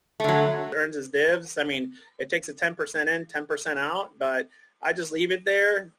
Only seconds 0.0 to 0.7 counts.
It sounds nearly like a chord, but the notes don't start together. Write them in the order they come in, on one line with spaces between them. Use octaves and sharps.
A3 D3 F#3